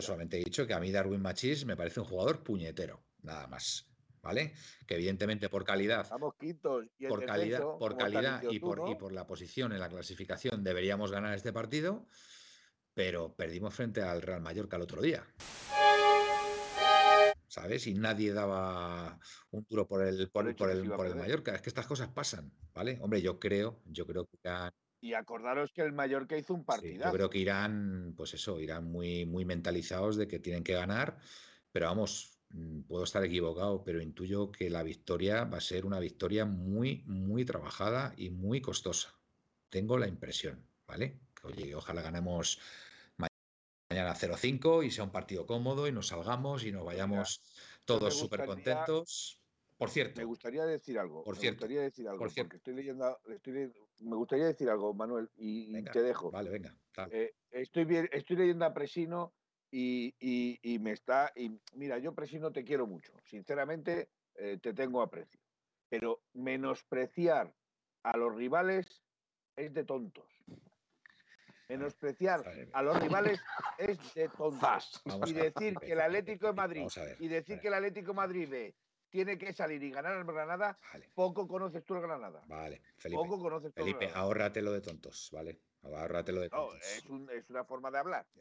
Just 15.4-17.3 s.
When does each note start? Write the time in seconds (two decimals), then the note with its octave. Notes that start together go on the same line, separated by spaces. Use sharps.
15.73 G#4 D5 G#5
16.76 G#4 D#5 G5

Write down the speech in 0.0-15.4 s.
solamente he dicho que a mí Darwin Machís me parece un jugador puñetero, nada más. ¿Vale? Que evidentemente por calidad, Estamos quintos y por calidad, por calidad y tú, por, ¿no? y por la posición en la clasificación deberíamos ganar este partido, pero perdimos frente al Real Mallorca el otro día.